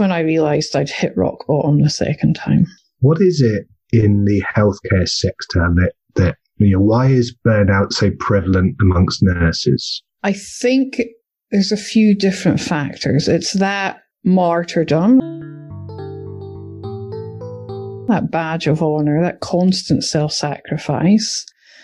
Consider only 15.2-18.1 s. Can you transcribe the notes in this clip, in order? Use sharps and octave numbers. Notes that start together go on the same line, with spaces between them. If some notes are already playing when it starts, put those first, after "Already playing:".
Already playing: D3 E4
D3
G2
A4
D3 G4
G2
G4
G2
A2 G4
E3 A4
A2 B4
A2 G4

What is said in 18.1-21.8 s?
that badge of honor, that constant self sacrifice.